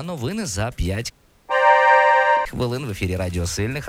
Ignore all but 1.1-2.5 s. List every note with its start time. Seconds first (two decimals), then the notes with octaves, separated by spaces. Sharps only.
1.50 C5 D5 G5 A#5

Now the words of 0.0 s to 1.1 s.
новини за 5